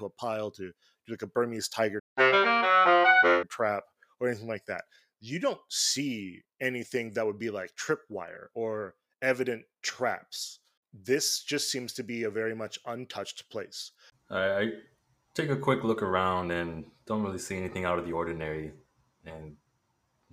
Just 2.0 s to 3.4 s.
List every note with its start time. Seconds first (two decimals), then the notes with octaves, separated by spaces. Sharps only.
2.18 C3
2.32 G3
2.44 A#3
2.63 F#3
2.85 F3
3.05 F#5
3.23 F2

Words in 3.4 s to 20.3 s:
trap or anything like that. You don't see anything that would be like tripwire or evident traps. This just seems to be a very much untouched place. I, I take a quick look around and don't really see anything out of the ordinary, and